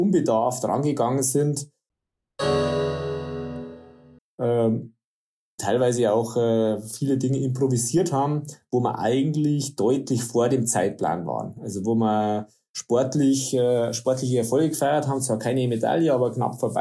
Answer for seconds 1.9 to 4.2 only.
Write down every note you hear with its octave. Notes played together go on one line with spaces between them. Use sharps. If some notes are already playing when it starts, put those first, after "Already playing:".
E2 B2 D3 D4 G#4 C#5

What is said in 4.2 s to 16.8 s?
ähm, teilweise auch äh, viele Dinge improvisiert haben, wo wir eigentlich deutlich vor dem Zeitplan waren. Also wo wir sportlich, äh, sportliche Erfolge gefeiert haben, zwar keine Medaille, aber knapp vorbei